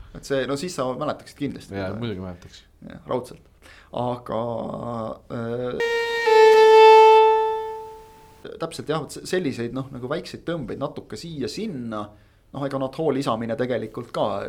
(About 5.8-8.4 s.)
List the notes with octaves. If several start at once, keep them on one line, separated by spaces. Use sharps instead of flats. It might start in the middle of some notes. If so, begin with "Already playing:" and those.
Already playing: A#4
A4
A4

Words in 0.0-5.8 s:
et see, no siis sa mäletaksid kindlasti. jaa, muidugi mäletaks. Raudselt, aga äh,